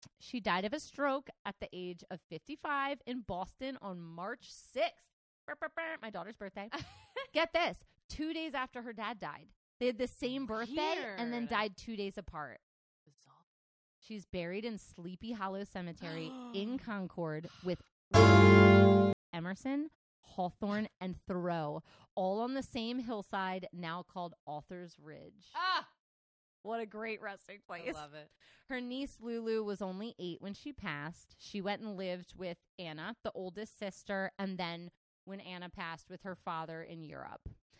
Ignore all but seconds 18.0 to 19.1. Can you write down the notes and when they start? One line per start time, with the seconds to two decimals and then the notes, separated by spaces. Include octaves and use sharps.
18.14 G2 G3 A3 C#4 E4 F4 A4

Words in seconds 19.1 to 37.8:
Emerson, Hawthorne, and Thoreau, all on the same hillside now called Author's Ridge. Ah, What a great resting place. I love it. Her niece Lulu was only eight when she passed. She went and lived with Anna, the oldest sister, and then when Anna passed, with her father in Europe.